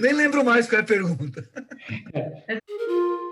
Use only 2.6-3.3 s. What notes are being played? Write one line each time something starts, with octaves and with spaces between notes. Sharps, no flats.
G#4
A#4
F4